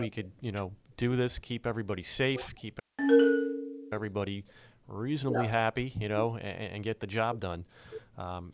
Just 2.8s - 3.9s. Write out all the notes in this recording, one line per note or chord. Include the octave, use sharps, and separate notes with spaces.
C#4
A#4
A4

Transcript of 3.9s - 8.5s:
everybody reasonably yeah. happy, you know, and, and, get the job done. Um,